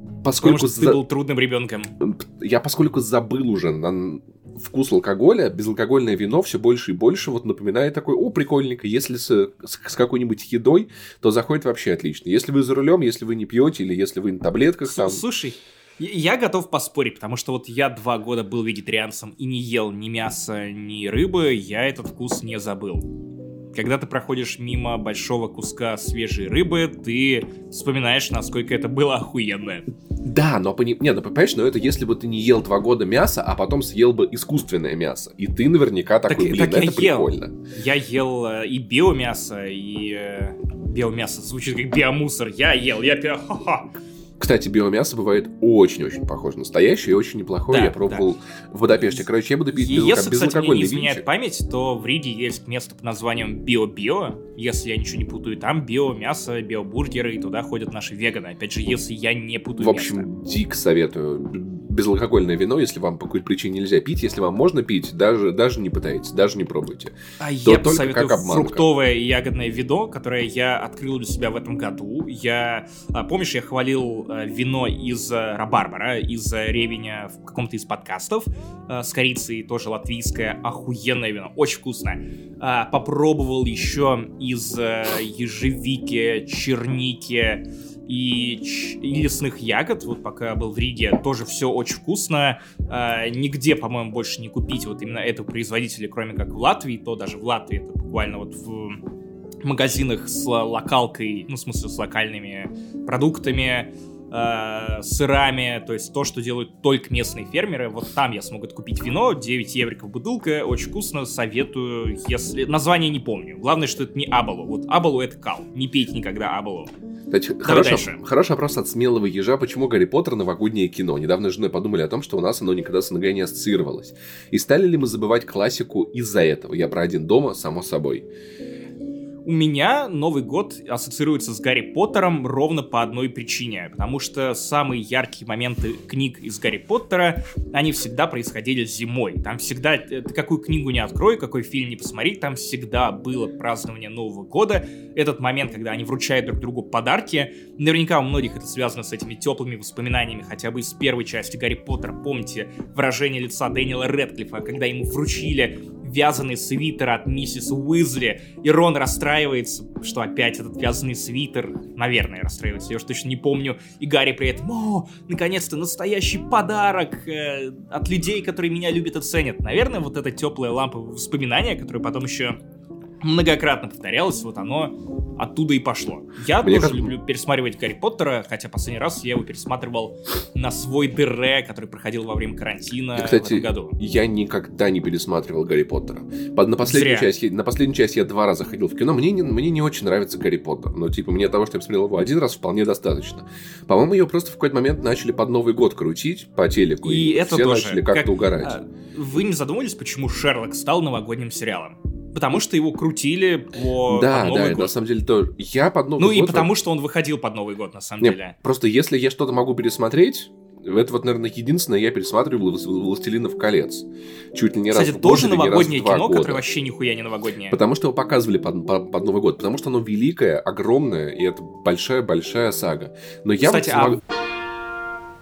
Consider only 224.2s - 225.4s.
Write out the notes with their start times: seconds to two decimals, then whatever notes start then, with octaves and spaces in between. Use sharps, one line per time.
224.29 A#3 F4 A#4